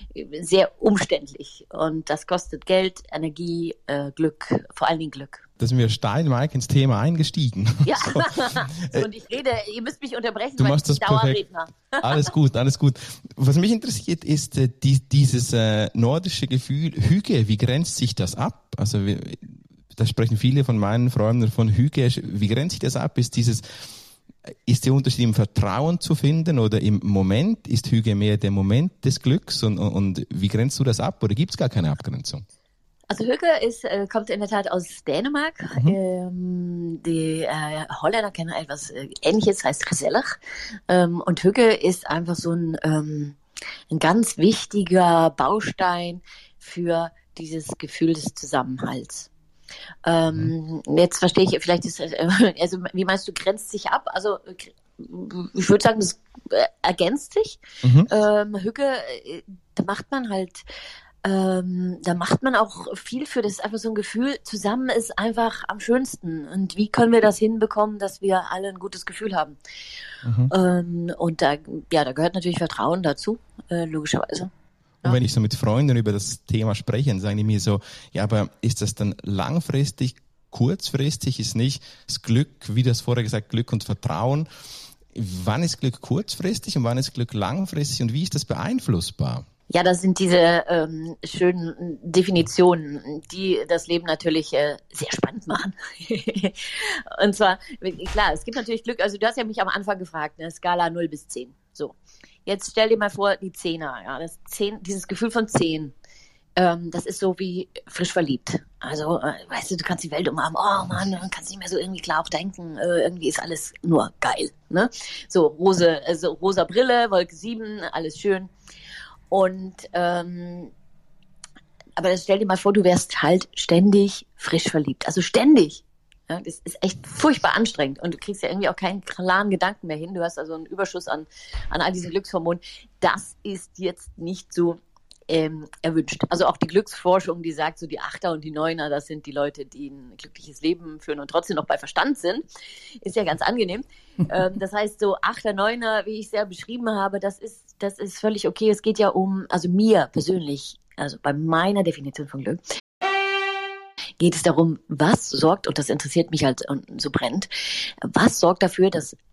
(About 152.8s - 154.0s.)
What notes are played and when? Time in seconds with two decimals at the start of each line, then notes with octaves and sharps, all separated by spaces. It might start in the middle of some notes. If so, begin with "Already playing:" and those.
153.01 G4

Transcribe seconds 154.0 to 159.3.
geht es darum, was sorgt, und das interessiert mich halt so brennt, was sorgt dafür, dass